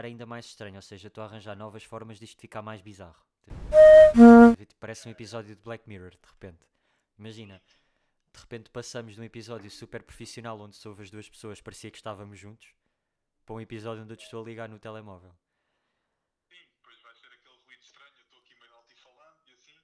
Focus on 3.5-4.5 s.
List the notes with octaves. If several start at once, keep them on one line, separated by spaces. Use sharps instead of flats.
D#5
A#3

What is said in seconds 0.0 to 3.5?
ainda mais estranho. Ou seja, estou a arranjar novas formas disto ficar mais bizarro.